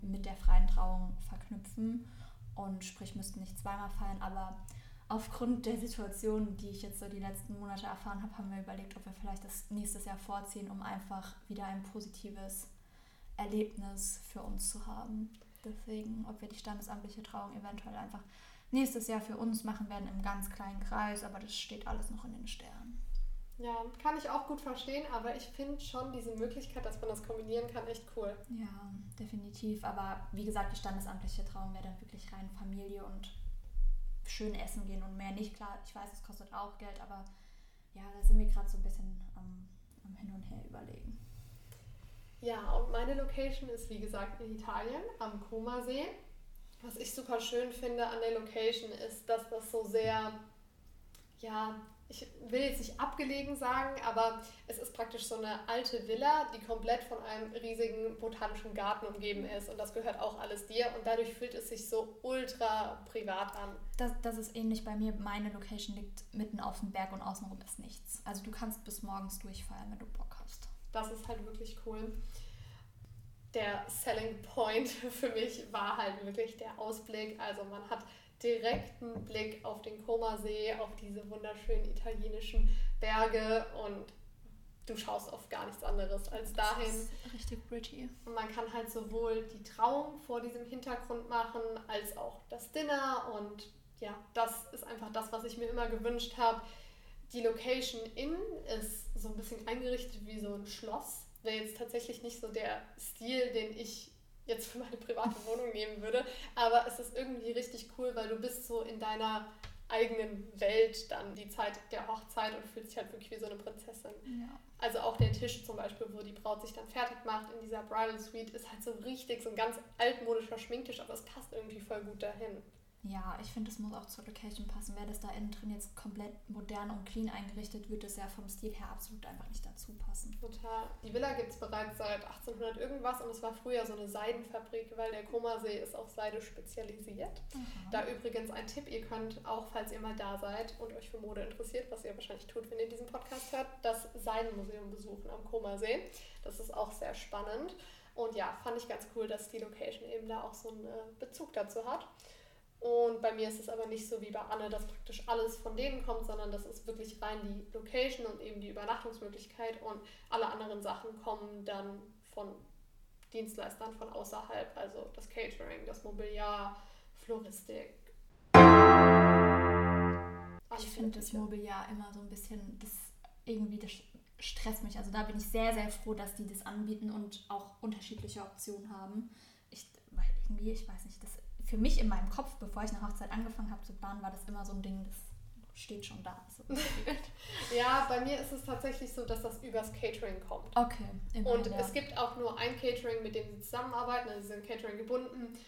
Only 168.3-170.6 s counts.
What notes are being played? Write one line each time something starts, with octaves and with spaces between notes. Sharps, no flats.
F2 E4 C5 E5 F#5 G5 C6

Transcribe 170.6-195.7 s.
Ich finde das Mobiliar immer so ein bisschen, das irgendwie, das stresst mich. Also da bin ich sehr, sehr froh, dass die das anbieten und auch unterschiedliche Optionen haben. Ich, weil irgendwie, ich weiß nicht, das für mich in meinem Kopf, bevor ich eine Hochzeit angefangen habe zu planen, war das immer so ein Ding, das steht schon da. So ja, bei mir ist es tatsächlich so, dass das übers Catering kommt. Okay. Immerhin, und ja. es gibt auch nur ein Catering, mit dem sie zusammenarbeiten, also sie sind Catering gebunden